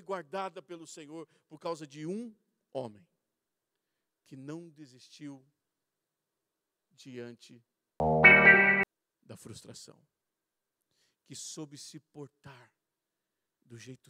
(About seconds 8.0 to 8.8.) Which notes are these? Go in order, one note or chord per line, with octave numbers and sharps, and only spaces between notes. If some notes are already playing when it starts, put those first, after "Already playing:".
Already playing: D#2
G3 F#4
G4